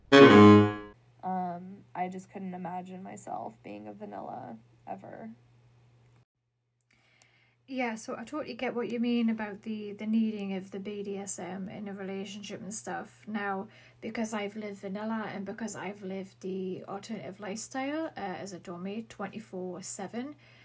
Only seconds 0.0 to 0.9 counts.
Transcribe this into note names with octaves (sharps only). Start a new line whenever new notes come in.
C#3
A#2
G#2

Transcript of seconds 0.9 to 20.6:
Um, I just couldn't imagine myself being a vanilla ever. Yeah, so I totally get what you mean about the the needing of the BDSM in a relationship and stuff. Now, because I've lived vanilla and because I've lived the alternative lifestyle uh, as a domi twenty four seven,